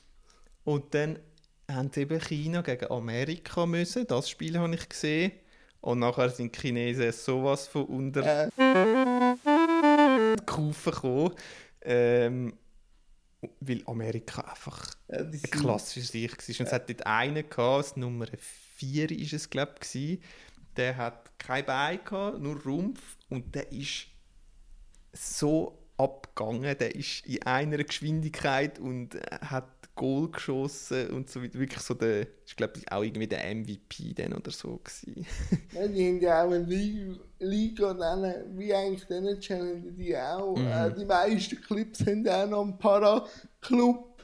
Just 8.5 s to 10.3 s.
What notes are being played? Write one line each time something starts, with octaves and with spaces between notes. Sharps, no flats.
C4
F#3
A3
C4
B3
B3
D4
E4
E4
D4
D4
C4
A3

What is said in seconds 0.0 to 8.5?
Und dann haben sie eben China gegen Amerika müssen, das Spiel habe ich gesehen. Und nachher sind die Chinesen sowas von unter Äh.